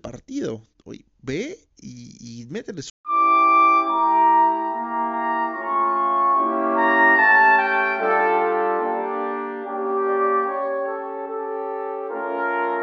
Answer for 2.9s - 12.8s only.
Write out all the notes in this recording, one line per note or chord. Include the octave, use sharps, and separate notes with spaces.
C#4 E4 G4 D6
A3 E4 G4 A#5
A#3 E4 G4
A#5
A3 C#4 F4 C#6
A#3 C#4 E4 G4
A#5
A3 C#4 G4 A5
G5
G3 D4 F4 A4
A4
A#3 D4 G4
A#3 C#4 G4
D5
C#4 G4 C#5
A4
C#4 G4 A4
A3 C#4 F4 A#4